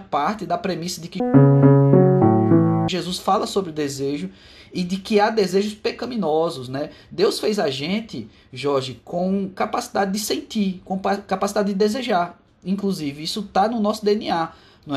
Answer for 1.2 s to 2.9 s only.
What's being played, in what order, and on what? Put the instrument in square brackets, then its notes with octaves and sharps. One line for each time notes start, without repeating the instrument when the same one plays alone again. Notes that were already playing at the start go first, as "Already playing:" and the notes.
Already playing: [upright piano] B3
C#3
C#3
F#3
A2
E3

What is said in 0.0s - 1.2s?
parte da premissa de que